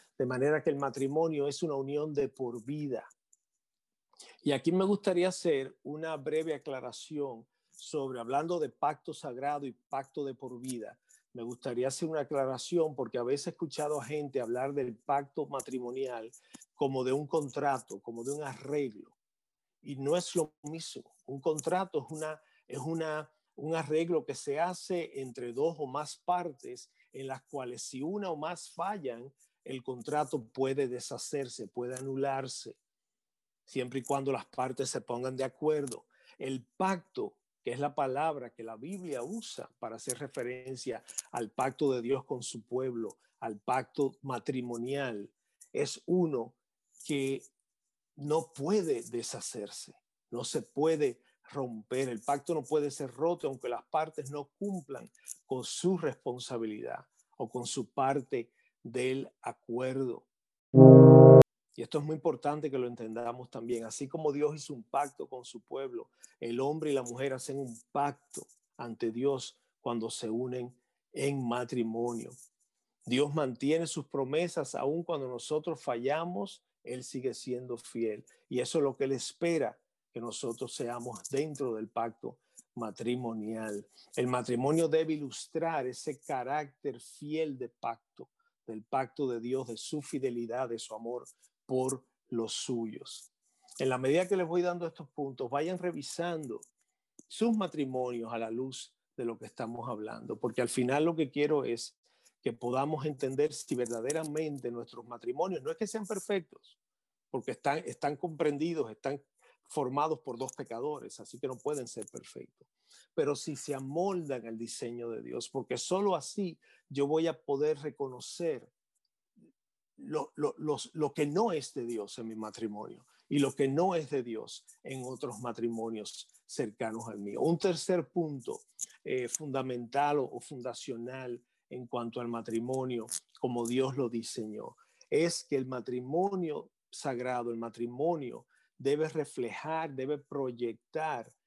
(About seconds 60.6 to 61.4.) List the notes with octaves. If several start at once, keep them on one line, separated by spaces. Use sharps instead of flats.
C3 D#3